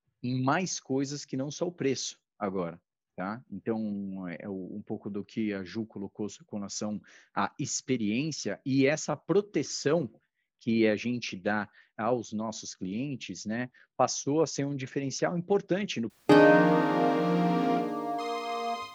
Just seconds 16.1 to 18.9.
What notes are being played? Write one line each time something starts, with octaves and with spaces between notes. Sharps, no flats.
D#3 F3 A#3 C4 D4 D#4 G#4 A#4
C6 D#6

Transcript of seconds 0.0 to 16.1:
em mais coisas que não só o preço agora. Tá? Então, é um pouco do que a Ju colocou com relação à experiência e essa proteção que a gente dá aos nossos clientes, né, passou a ser um diferencial importante no